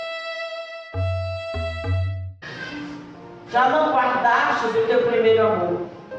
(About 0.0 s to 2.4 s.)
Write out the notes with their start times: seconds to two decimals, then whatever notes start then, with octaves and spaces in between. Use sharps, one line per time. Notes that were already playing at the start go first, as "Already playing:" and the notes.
Already playing: E5
0.94 F#2 E5
1.54 E2
1.84 F#2
2.06 G2
2.14 F#2